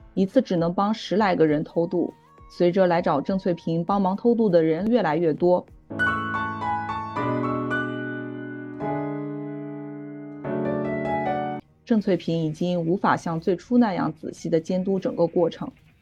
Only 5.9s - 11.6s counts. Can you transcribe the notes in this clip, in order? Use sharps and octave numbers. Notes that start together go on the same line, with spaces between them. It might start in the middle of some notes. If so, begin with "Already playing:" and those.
Already playing: G#2 E3 A3 C#4
F#6
C#6 E6
A5 C#6
G#5 B5
A5 C#6
B2 G#3 D4 B5 D6
C#6 E6
D6 F#6
D3 G#3 D4 E5 G#5
C#3 F#3 A3 D4
D5
E5
E5 G#5
D5 F#5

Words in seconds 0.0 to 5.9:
一次只能帮十来个人偷渡。随着来找郑翠萍帮忙偷渡的人越来越多。